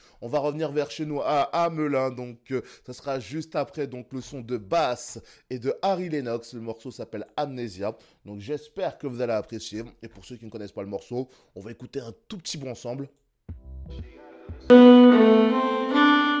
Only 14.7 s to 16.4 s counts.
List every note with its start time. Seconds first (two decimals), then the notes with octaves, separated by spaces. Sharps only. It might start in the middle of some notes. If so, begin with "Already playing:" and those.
Already playing: B3
15.12 A3
15.52 C4
15.93 D4